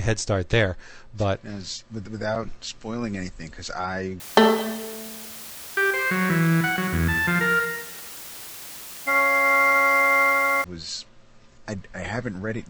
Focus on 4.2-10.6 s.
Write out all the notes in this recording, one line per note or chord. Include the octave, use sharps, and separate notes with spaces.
A3
G4
C5
F#3
E3
F#5
F#3
E2
A5
F3
A#4
C#4 F5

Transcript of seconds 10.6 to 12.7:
was, I, I haven't read it